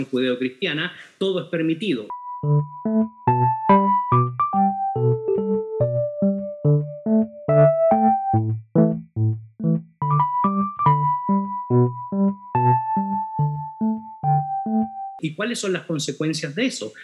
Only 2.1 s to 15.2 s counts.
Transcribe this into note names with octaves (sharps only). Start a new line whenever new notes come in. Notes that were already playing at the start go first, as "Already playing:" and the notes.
Already playing: B5
D3
A3
B2 A5
G3 B5
B2 D6
D6
G3 G5
B2 A4
G4
G3 A4
B2 D5
G3
D3
A3
D3 E5
A3 G5
A2
E3 A3
A2
E3 A3
D3 B5
D6
B5
G3 D6
D6
D3 B5
G3
B2
G3
B2 A5
G3
D3
A3
D3 G5
A3